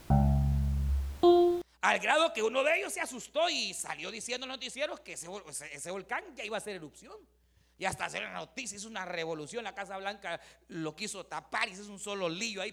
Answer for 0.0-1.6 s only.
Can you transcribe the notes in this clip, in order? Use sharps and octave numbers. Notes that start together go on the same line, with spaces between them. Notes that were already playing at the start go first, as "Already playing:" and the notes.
C#2
F4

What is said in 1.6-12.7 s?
Al grado que uno de ellos se asustó y salió diciendo en los noticieros que ese, volcán ya iba a hacer erupción. Y hasta hacer una noticia, hizo una revolución. La Casa Blanca lo quiso tapar y hizo un solo lío ahí.